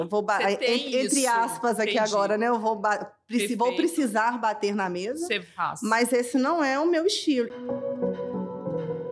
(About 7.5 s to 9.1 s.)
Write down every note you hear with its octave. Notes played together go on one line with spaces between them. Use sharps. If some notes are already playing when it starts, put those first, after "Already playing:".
Already playing: B3 B4
B3 C#5
F#3 B4
F#3 A4
E3 C5
B4
A#4
B4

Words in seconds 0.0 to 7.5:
eu vou ba- Você tem en- entre aspas aqui Entendi. agora, né? Eu vou, ba- preci- vou precisar bater na mesa. Você faz. Mas esse não é o meu estilo.